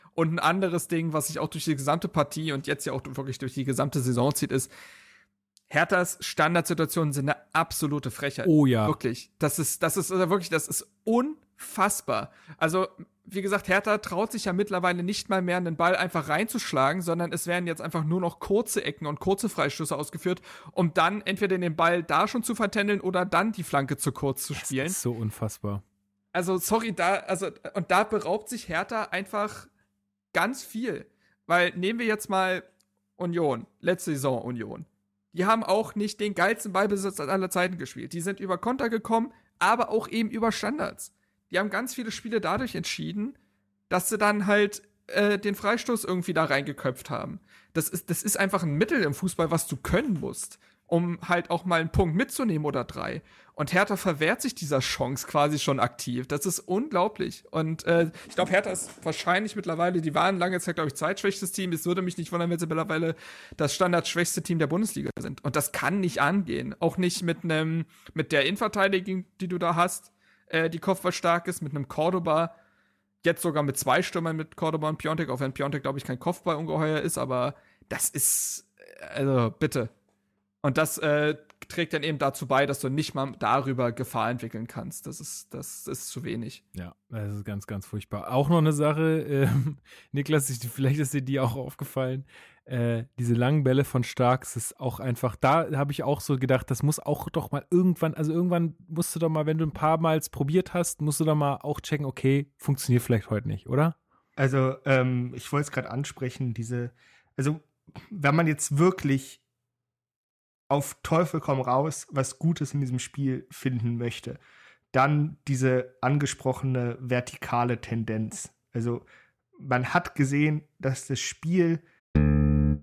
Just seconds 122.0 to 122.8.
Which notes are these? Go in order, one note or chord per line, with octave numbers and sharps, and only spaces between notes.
D2